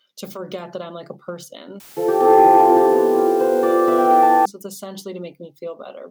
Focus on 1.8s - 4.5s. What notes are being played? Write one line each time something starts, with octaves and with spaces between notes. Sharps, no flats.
F3 A4
G4
C4 E4 A4
G4
F3
F4
C4 E4
G4
B3
F4
B3 C5
F4 D5
B3 E5
G5
E4 G5
A5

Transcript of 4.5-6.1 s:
So it's essentially to make me feel better.